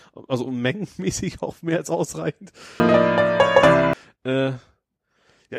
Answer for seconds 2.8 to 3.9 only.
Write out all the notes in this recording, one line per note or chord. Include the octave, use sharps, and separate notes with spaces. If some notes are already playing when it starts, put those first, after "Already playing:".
Already playing: A2 F3 A#3 D#4
D#5
D5
D5
C#5
C#5
C2 C3 E3 D5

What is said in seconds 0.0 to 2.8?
Also mengenmäßig auch mehr als ausreichend.